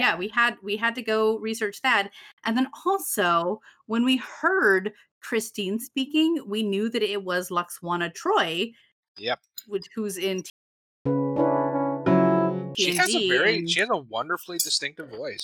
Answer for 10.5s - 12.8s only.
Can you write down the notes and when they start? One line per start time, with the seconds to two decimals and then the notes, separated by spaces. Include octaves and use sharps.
11.05 C#3 C#4 B4
11.36 C#4 D4 E4 B4
11.73 C#4
12.06 C#3 F3 F#3 C#4 E4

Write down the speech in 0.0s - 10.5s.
Yeah. we had we had to go research that. And then also when we heard Christine speaking, we knew that it was Lwaxana Troi, Yep. Which who's in TNG.